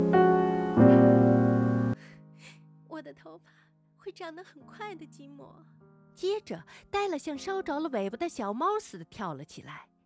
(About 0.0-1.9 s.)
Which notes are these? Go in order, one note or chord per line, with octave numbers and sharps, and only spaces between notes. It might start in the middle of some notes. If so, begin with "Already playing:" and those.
Already playing: F3 G#3 C#4
F#4
A#2 G3 C4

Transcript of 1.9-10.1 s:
：“我的头发会长得很快的，吉姆。”接着，呆了像烧着了尾巴的小猫似的跳了起来，